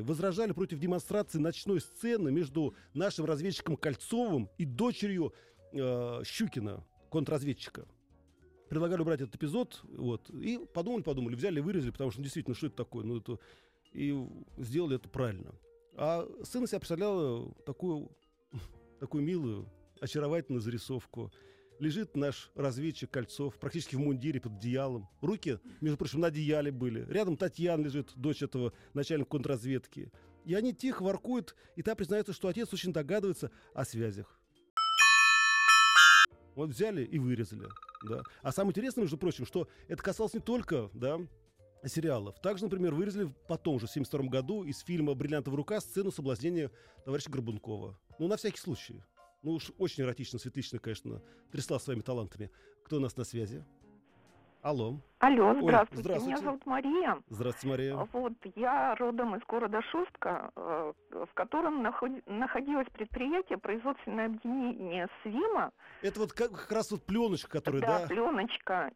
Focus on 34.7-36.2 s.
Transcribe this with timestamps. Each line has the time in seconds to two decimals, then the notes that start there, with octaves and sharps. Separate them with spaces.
34.77 E6
34.98 C#6 A6 D#7 G7
35.18 D#7
35.68 E6 A6 D#7 G7
35.96 D#6 F6 G6 G#6 F#7 G7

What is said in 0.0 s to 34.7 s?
возражали против демонстрации ночной сцены между нашим разведчиком Кольцовым и дочерью э, Щукина, контрразведчика. Предлагали убрать этот эпизод, вот, и подумали, подумали, взяли вырезали, потому что ну, действительно, что это такое? Ну, это... И сделали это правильно. А сцена себя представляла такую, такую милую, очаровательную зарисовку. Лежит наш разведчик Кольцов, практически в мундире под одеялом. Руки, между прочим, на одеяле были. Рядом Татьяна лежит, дочь этого начальника контрразведки. И они тихо воркуют, и та признается, что отец очень догадывается о связях.